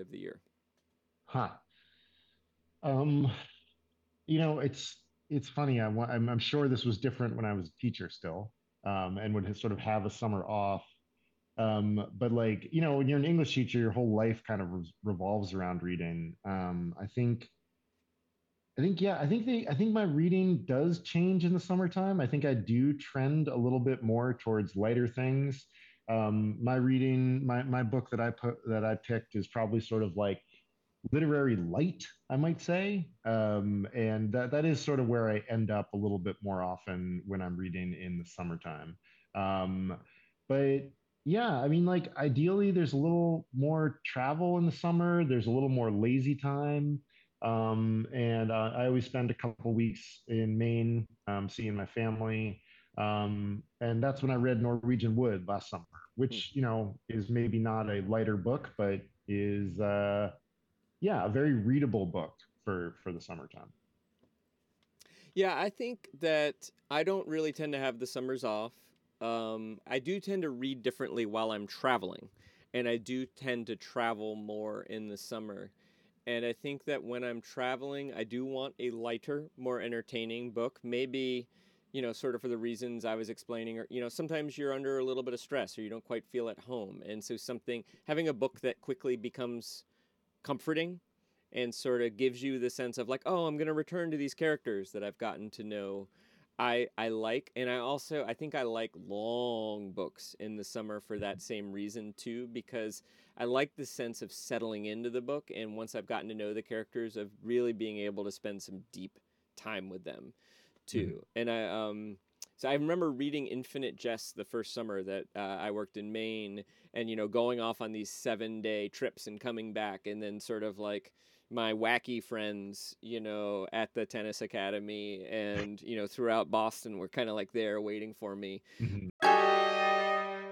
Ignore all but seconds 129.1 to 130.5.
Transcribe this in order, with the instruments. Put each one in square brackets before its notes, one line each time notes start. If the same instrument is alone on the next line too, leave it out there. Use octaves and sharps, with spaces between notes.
[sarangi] G3 [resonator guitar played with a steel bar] F#4 G4 A4 [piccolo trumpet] D#5 [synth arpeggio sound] G#5 G#6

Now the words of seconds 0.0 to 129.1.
of the year? Huh. Um, you know, it's it's funny. I, I'm I'm sure this was different when I was a teacher still, um, and would sort of have a summer off. Um, but like, you know, when you're an English teacher, your whole life kind of re- revolves around reading. Um, I think, I think, yeah, I think they, I think my reading does change in the summertime. I think I do trend a little bit more towards lighter things. Um, my reading, my my book that I put that I picked is probably sort of like literary light, I might say. Um, and that, that is sort of where I end up a little bit more often when I'm reading in the summertime. Um, but yeah, I mean, like ideally, there's a little more travel in the summer, there's a little more lazy time. Um, and uh, I always spend a couple weeks in Maine, um, seeing my family. Um, and that's when I read Norwegian Wood last summer, which, you know, is maybe not a lighter book, but is uh, yeah, a very readable book for for the summertime. Yeah, I think that I don't really tend to have the summers off. Um, I do tend to read differently while I'm traveling, and I do tend to travel more in the summer. And I think that when I'm traveling, I do want a lighter, more entertaining book. Maybe, you know, sort of for the reasons I was explaining, or, you know, sometimes you're under a little bit of stress or you don't quite feel at home. And so something, having a book that quickly becomes comforting and sort of gives you the sense of like, oh, I'm going to return to these characters that I've gotten to know. I I like and I also I think I like long books in the summer for that same reason too because I like the sense of settling into the book and once I've gotten to know the characters of really being able to spend some deep time with them too. Mm-hmm. And I um so I remember reading Infinite Jest the first summer that uh, I worked in Maine, and you know going off on these seven day trips and coming back, and then sort of like my wacky friends, you know, at the tennis academy and you know throughout Boston were kind of like there waiting for me, mm-hmm.